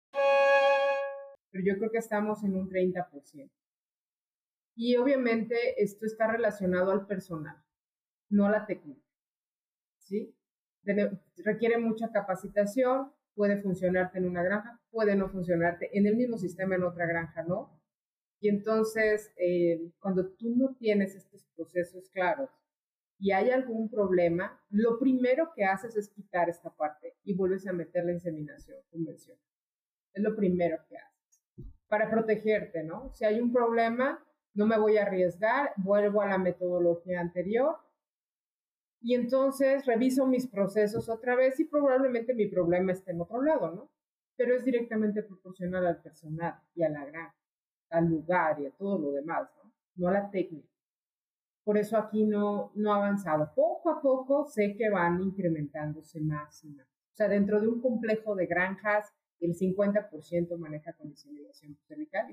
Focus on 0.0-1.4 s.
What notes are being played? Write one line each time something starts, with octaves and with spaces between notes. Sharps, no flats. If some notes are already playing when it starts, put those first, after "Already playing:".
C#5 G#5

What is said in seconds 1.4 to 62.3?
Pero yo creo que estamos en un 30%. Y obviamente esto está relacionado al personal no la técnica. ¿Sí? requiere mucha capacitación, puede funcionarte en una granja, puede no funcionarte en el mismo sistema en otra granja, ¿no? Y entonces, eh, cuando tú no tienes estos procesos claros y hay algún problema, lo primero que haces es quitar esta parte y vuelves a meter la inseminación convencional. Es lo primero que haces. Para protegerte, ¿no? Si hay un problema, no me voy a arriesgar, vuelvo a la metodología anterior y entonces reviso mis procesos otra vez y probablemente mi problema esté en otro lado, ¿no? Pero es directamente proporcional al personal y a la granja, al lugar y a todo lo demás, ¿no? No a la técnica. Por eso aquí no, no ha avanzado. Poco a poco sé que van incrementándose más y más. O sea, dentro de un complejo de granjas, el 50% maneja con inseminación cervical y